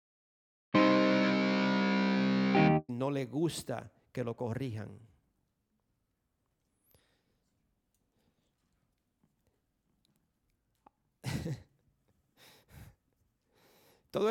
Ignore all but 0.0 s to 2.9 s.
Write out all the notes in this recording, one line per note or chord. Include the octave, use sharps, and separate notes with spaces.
G3 C4 D#4 C5
D#2 D#4 G4